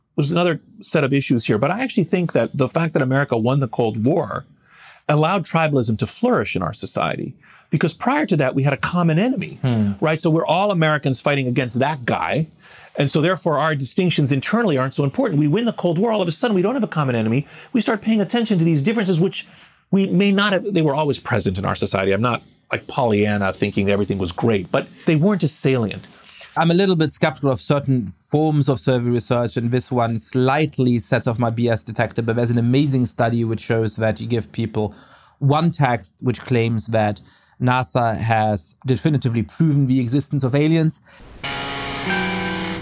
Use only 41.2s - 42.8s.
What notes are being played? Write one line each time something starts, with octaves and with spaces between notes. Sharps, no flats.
B1 C#3
G2 E3 F#3 G5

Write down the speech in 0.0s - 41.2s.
there's another set of issues here, but I actually think that the fact that America won the Cold War allowed tribalism to flourish in our society. Because prior to that, we had a common enemy, hmm. right? So we're all Americans fighting against that guy. And so therefore our distinctions internally aren't so important. We win the Cold War, all of a sudden we don't have a common enemy. We start paying attention to these differences, which we may not have, they were always present in our society. I'm not like Pollyanna thinking everything was great, but they weren't as salient. I'm a little bit skeptical of certain forms of survey research, and this one slightly sets off my BS detector. But there's an amazing study which shows that you give people one text which claims that NASA has definitively proven the existence of aliens.